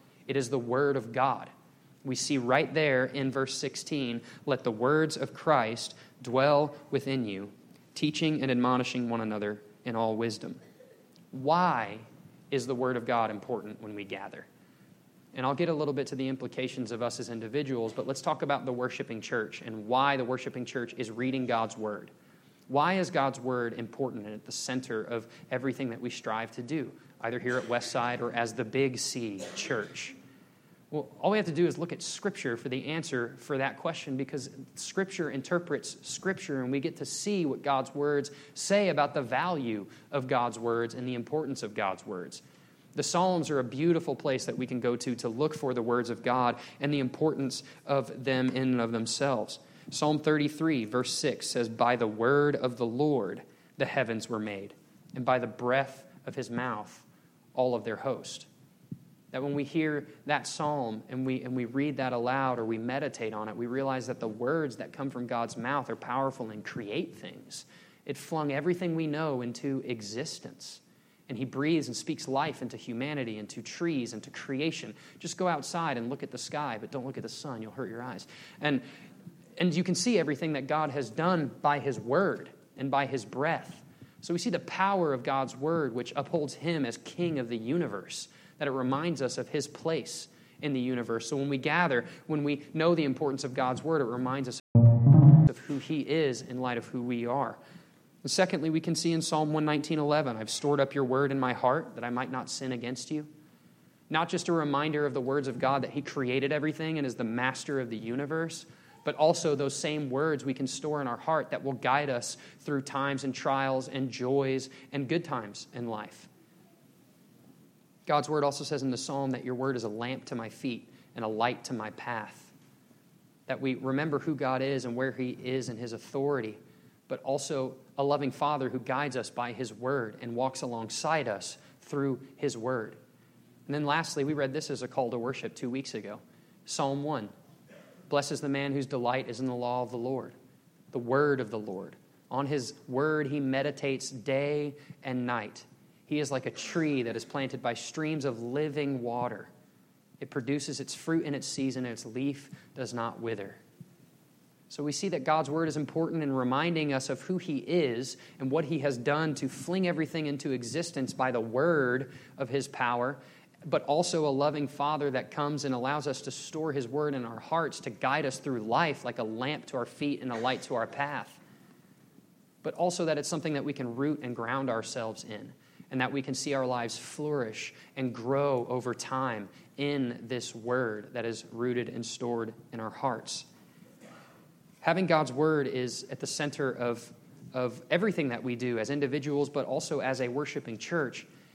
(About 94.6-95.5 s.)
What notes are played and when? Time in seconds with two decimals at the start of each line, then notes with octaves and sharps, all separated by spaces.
94.75 A#2
95.06 C#3
95.14 D#3
95.22 C#3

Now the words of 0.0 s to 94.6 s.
It is the Word of God. We see right there in verse 16 let the words of Christ dwell within you, teaching and admonishing one another in all wisdom. Why is the Word of God important when we gather? And I'll get a little bit to the implications of us as individuals, but let's talk about the worshiping church and why the worshiping church is reading God's word. Why is God's word important and at the center of everything that we strive to do, either here at Westside or as the Big C church? Well, all we have to do is look at Scripture for the answer for that question because Scripture interprets Scripture and we get to see what God's words say about the value of God's words and the importance of God's words. The Psalms are a beautiful place that we can go to to look for the words of God and the importance of them in and of themselves. Psalm 33, verse 6 says, By the word of the Lord the heavens were made, and by the breath of his mouth all of their host. That when we hear that psalm and we, and we read that aloud or we meditate on it, we realize that the words that come from God's mouth are powerful and create things. It flung everything we know into existence and he breathes and speaks life into humanity, into trees, into creation. Just go outside and look at the sky, but don't look at the sun. You'll hurt your eyes. And, and you can see everything that God has done by his word and by his breath. So we see the power of God's word, which upholds him as king of the universe, that it reminds us of his place in the universe. So when we gather, when we know the importance of God's word, it reminds us